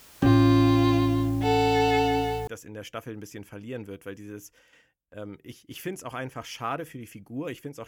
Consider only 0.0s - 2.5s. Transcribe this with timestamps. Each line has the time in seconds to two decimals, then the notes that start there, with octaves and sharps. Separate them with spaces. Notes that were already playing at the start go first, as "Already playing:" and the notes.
0.22 A1 C#4 F4
1.42 A4 F#5